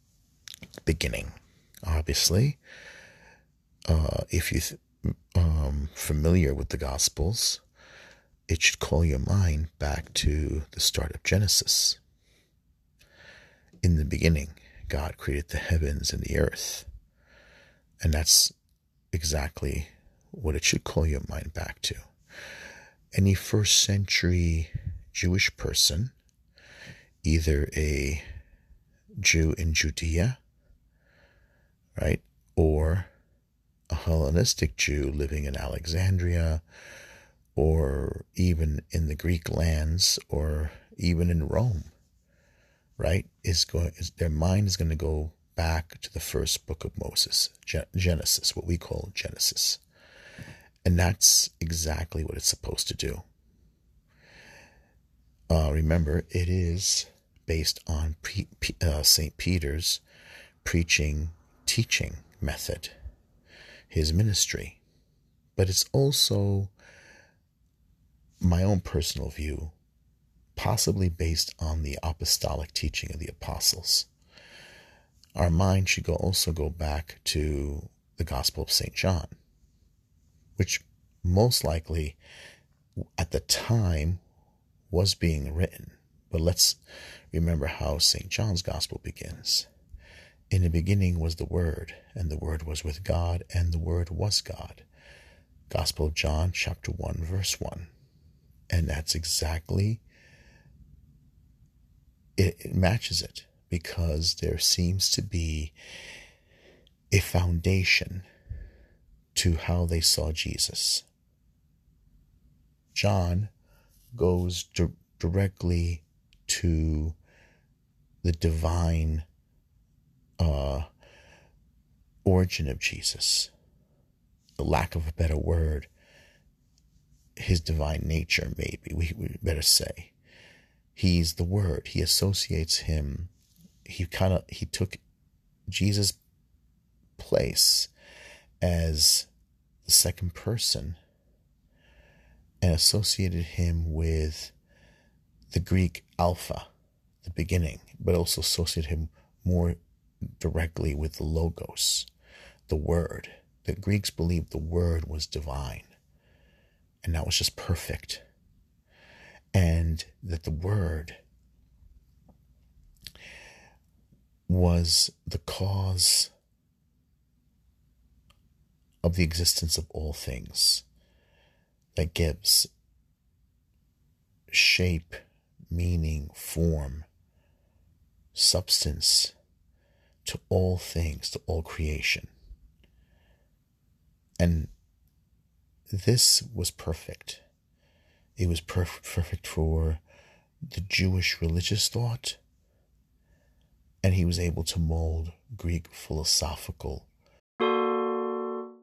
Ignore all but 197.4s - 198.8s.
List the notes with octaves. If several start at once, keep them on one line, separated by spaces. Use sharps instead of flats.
A#3 F#4 A4 D5 C6